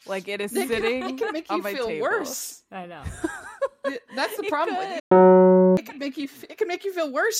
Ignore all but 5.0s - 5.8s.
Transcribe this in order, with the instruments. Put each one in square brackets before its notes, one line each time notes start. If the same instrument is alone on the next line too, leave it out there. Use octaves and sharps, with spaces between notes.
[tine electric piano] F#3